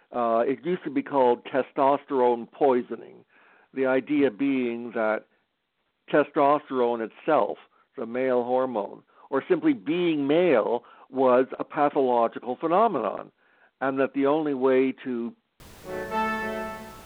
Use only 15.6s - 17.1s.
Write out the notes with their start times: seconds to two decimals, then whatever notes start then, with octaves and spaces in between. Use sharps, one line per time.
15.83 G#2 D#3 F#3 A3
16.11 A3 A4
16.39 G#2 F#3 A3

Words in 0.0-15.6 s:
Uh, it used to be called testosterone poisoning. The idea being that testosterone itself, the male hormone, or simply being male, was a pathological phenomenon, and that the only way to